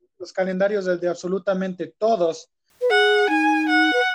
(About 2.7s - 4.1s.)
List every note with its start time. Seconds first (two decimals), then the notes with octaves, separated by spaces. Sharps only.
2.81 B4
2.90 G#4 F#5
3.29 D#4 G#5
3.69 F#5
3.93 B4